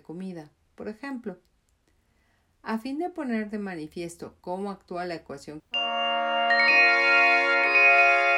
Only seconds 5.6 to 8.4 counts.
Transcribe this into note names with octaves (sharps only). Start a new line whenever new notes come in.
A#3 D#4 C#5 F5 F7
A#6
C#7
C#4 F4 A#4 C#5 F5 D#7
F4 G#4 C#5 F5 C#7
D#7
D#7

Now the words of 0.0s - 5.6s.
comida, por ejemplo. A fin de poner de manifiesto cómo actúa la ecuación